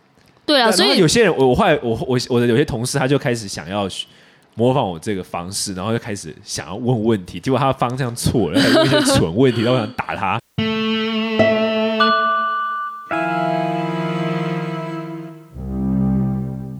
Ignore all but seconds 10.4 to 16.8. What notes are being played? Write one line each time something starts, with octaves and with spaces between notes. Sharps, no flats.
A3
E5
D6 F#6 F#7
D#3 F3 E4 E5 F5 G#5
C2 G3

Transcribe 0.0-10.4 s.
对啊，所以有些人，我我后来我我我的有些同事，他就开始想要模仿我这个方式，然后就开始想要问问题，结果他的方向错了，他问一些蠢问题，然后我想打他。